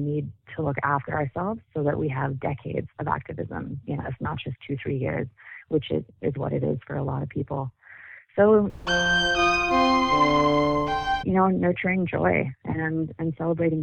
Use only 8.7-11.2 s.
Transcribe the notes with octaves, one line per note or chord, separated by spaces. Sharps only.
F3 G6
F4 D#6
C4 C6
D3
G5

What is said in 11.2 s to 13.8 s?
you know, nurturing joy and and celebrating